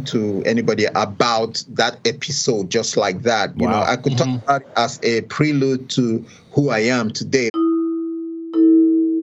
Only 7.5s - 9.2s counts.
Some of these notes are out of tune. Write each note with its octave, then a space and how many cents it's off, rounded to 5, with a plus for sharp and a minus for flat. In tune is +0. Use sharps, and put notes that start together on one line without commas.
E4 +0 D#6 +0
E4 -30 A4 +15